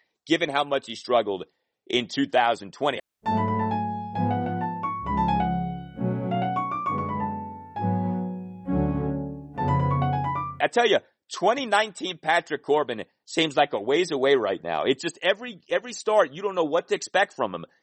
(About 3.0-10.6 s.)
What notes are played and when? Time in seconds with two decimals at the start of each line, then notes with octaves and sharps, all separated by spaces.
3.25 G#2 F#3 A3 A5
3.37 B5
3.48 B5
3.59 A5
3.71 G#5
4.15 G#2 F3 B3 G#5
4.31 F#5
4.46 F#5
4.61 A5
4.83 C#6
5.05 C#2 C#3 F3 G#3 B5
5.17 A5
5.28 G#5
5.40 F#5
5.97 B2 F#3 A3 C#4
6.31 F5
6.42 F#5
6.56 C#6
6.71 D6
6.86 F#2 D3 G#3 B3 C#6
6.98 C#6
7.09 B5
7.20 A5
7.76 G#2 F#3 B3 G#5
8.67 D2 D3 F#3 C#4
9.57 F2 C#3 F3 B3 A5
9.68 B5
9.80 B5
9.91 C#6
10.02 F#5
10.13 G#5
10.24 B5
10.35 D6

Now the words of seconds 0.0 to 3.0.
given how much he struggled in 2020.